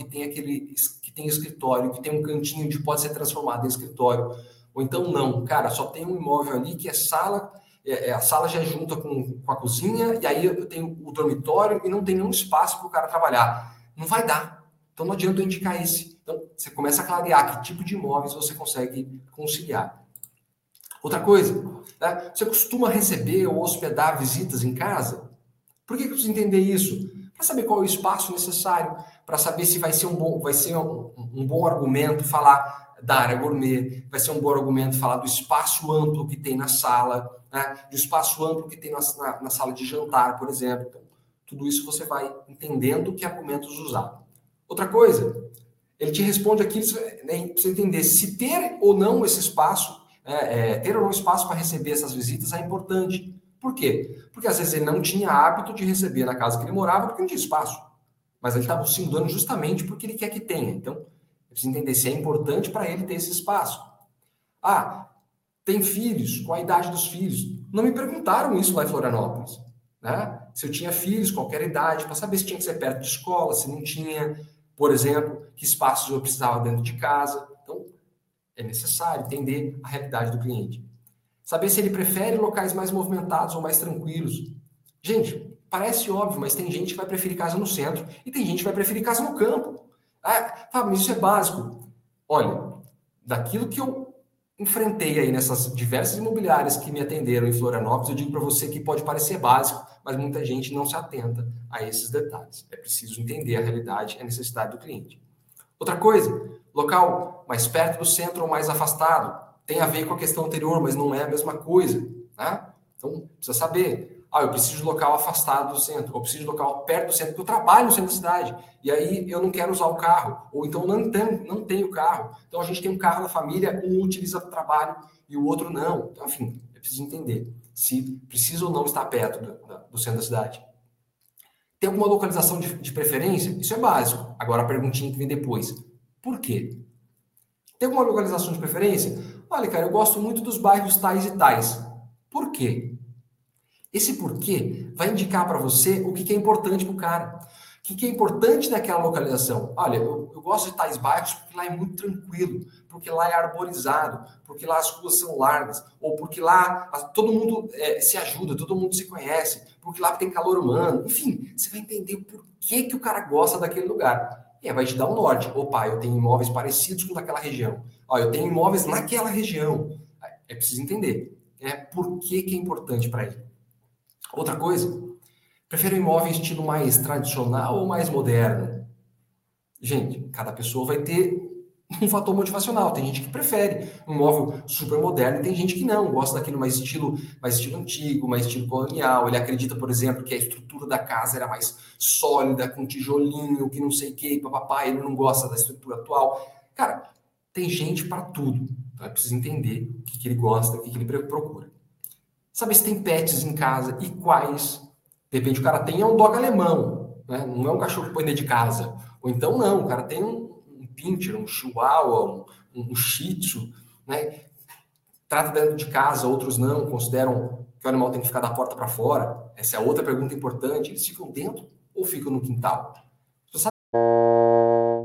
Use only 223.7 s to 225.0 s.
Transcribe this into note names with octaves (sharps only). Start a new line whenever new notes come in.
A#2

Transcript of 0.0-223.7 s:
tem aquele que tem escritório, que tem um cantinho que pode ser transformado em escritório, ou então não, cara, só tem um imóvel ali que é sala, é, é, a sala já é junta com, com a cozinha, e aí eu tenho o dormitório e não tem nenhum espaço para o cara trabalhar. Não vai dar. Então não adianta eu indicar esse. Então você começa a clarear que tipo de imóveis você consegue conciliar. Outra coisa, né? você costuma receber ou hospedar visitas em casa? Por que, que eu preciso entender isso? Para saber qual é o espaço necessário, para saber se vai ser um bom, vai ser um, um bom argumento falar da área gourmet, vai ser um bom argumento falar do espaço amplo que tem na sala, né? do espaço amplo que tem na, na, na sala de jantar, por exemplo. Então, tudo isso você vai entendendo que argumentos usar. Outra coisa, ele te responde aqui né, para você entender se ter ou não esse espaço é, é, ter ou não espaço para receber essas visitas é importante. Por quê? Porque às vezes ele não tinha hábito de receber na casa que ele morava porque não tinha espaço. Mas ele estava se mudando justamente porque ele quer que tenha. Então, precisa entender se é importante para ele ter esse espaço. Ah, tem filhos? Qual a idade dos filhos? Não me perguntaram isso lá em Florianópolis. Né? Se eu tinha filhos, qualquer idade, para saber se tinha que ser perto de escola, se não tinha, por exemplo, que espaços eu precisava dentro de casa. Então, é necessário entender a realidade do cliente. Saber se ele prefere locais mais movimentados ou mais tranquilos. Gente, parece óbvio, mas tem gente que vai preferir casa no centro e tem gente que vai preferir casa no campo. Ah, Fábio, mas isso é básico. Olha, daquilo que eu enfrentei aí nessas diversas imobiliárias que me atenderam em Florianópolis, eu digo para você que pode parecer básico, mas muita gente não se atenta a esses detalhes. É preciso entender a realidade, a necessidade do cliente. Outra coisa, local mais perto do centro ou mais afastado, tem a ver com a questão anterior, mas não é a mesma coisa. Né? Então, precisa saber. Ah, eu preciso de local afastado do centro, ou preciso de local perto do centro, porque eu trabalho no centro da cidade, e aí eu não quero usar o carro, ou então não tenho, não tenho carro. Então a gente tem um carro na família, um utiliza para trabalho e o outro não. Então, enfim, é preciso entender se precisa ou não estar perto do, do centro da cidade. Tem alguma localização de, de preferência? Isso é básico. Agora a perguntinha que vem depois. Por quê? Tem alguma localização de preferência? Olha, cara, eu gosto muito dos bairros tais e tais. Por quê? Esse porquê vai indicar para você o que, que é importante para o cara. O que, que é importante naquela localização? Olha, eu, eu, gosto de tais bairros porque lá é muito tranquilo, porque lá é arborizado, porque lá as ruas são largas, ou porque lá todo mundo é, se ajuda, todo mundo se conhece, porque lá tem calor humano. Enfim, você vai entender por que, que o cara gosta daquele lugar. E aí vai te dar um norte. Opa, eu tenho imóveis parecidos com daquela região. Ó, eu tenho imóveis naquela região. É preciso entender. É por que, que é importante para ele. Outra coisa, prefere um imóvel estilo mais tradicional ou mais moderno? Gente, cada pessoa vai ter um fator motivacional. Tem gente que prefere um móvel super moderno e tem gente que não, gosta daquele mais estilo, mais estilo antigo, mais estilo colonial. Ele acredita, por exemplo, que a estrutura da casa era mais sólida, com tijolinho, que não sei o que, papapá, ele não gosta da estrutura atual. Cara, tem gente para tudo. Então é preciso entender o que, que ele gosta, o que, que ele procura. Saber se tem pets em casa e quais. De repente o cara tem é um dog alemão, né? não é um cachorro que põe dentro de casa. Ou então não, o cara tem um pincher, um chihuahua, um, um shih tzu, né? Trata dentro de casa, outros não, consideram que o animal tem que ficar da porta para fora. Essa é outra pergunta importante. Eles ficam dentro ou ficam no quintal? Precisa